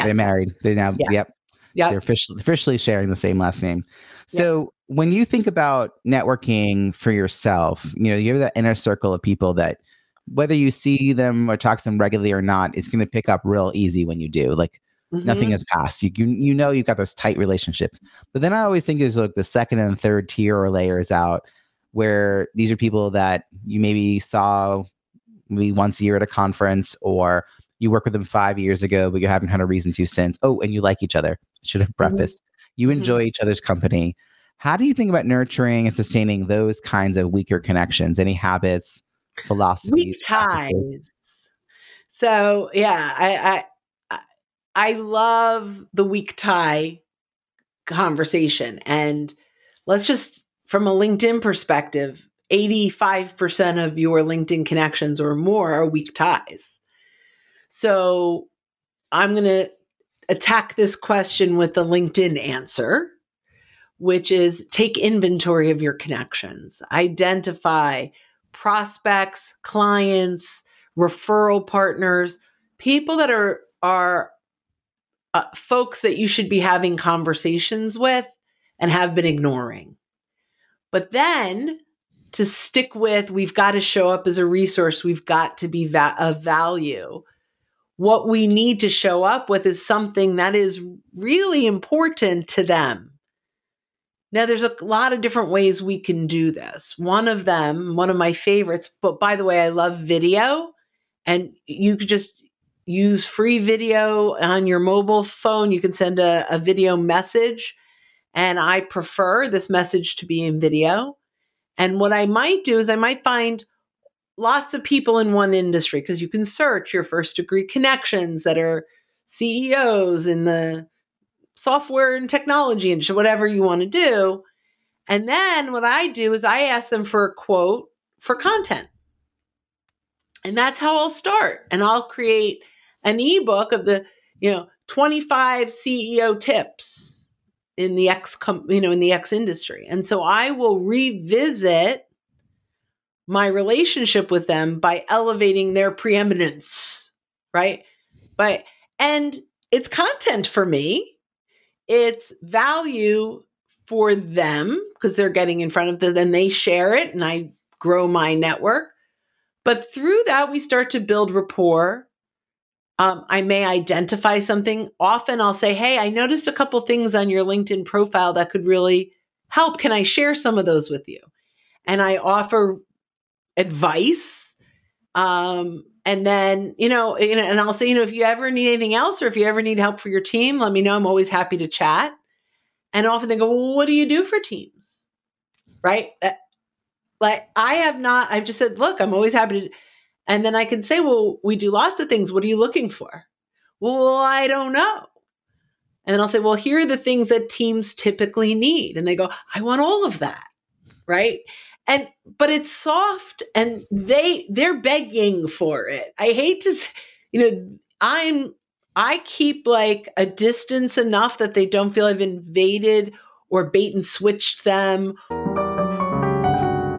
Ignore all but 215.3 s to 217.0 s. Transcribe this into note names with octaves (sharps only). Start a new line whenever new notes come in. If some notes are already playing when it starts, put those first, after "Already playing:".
Already playing: E2 A#4 A#5
G3
D5 D6
F#3 D5 D6
C#5 C#6
C#2
G4 G5
G1 F#5
G5
F#4 F#5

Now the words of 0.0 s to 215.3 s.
they married. They now. Yeah. Yep. Yeah. They're officially, officially sharing the same last name. So yep. when you think about networking for yourself, you know, you have that inner circle of people that whether you see them or talk to them regularly or not, it's going to pick up real easy when you do. Like mm-hmm. nothing has passed. You, you you know you've got those tight relationships. But then I always think there's like the second and third tier or layers out where these are people that you maybe saw maybe once a year at a conference or you work with them five years ago, but you haven't had a reason to since. Oh, and you like each other. should have mm-hmm. prefaced. Mm-hmm. You enjoy mm-hmm. each other's company. How do you think about nurturing and sustaining those kinds of weaker connections? Any habits, philosophies, weak ties. So yeah, I, I I love the weak tie conversation, and let's just from a LinkedIn perspective, eighty five percent of your LinkedIn connections or more are weak ties. So I'm going to attack this question with the LinkedIn answer, which is take inventory of your connections, identify prospects, clients, referral partners, people that are are uh, folks that you should be having conversations with and have been ignoring. But then to stick with, we've got to show up as a resource. We've got to be va- of value. What we need to show up with is something that is really important to them now, there's a lot of different ways we can do this. One of them, one of my favorites, but by the way, I love video, and you could just use free video on your mobile phone. You can send a, a video message, and I prefer this message to be in video. And what I might do is I might find lots of people in one industry because you can search your first degree connections that are CEOs in the software and technology and whatever you want to do. And then what I do is I ask them for a quote for content. And that's how I'll start. And I'll create an ebook of the, you know, 25 CEO tips in the X com- you know, in the X industry. And so I will revisit my relationship with them by elevating their preeminence, right? But and it's content for me it's value for them because they're getting in front of them, then they share it and I grow my network. But through that, we start to build rapport. Um, I may identify something. Often I'll say, Hey, I noticed a couple things on your LinkedIn profile that could really help. Can I share some of those with you? And I offer advice. Um, and then you know, and I'll say, you know, if you ever need anything else, or if you ever need help for your team, let me know. I'm always happy to chat. And often they go, well, what do you do for teams? Right? Like I have not. I've just said, look, I'm always happy to. And then I can say, well, we do lots of things. What are you looking for? Well, I don't know. And then I'll say, well, here are the things that teams typically need. And they go, I want all of that. Right and but it's soft and they they're begging for it i hate to you know i'm i keep like a distance enough that they don't feel i've invaded or bait and switched them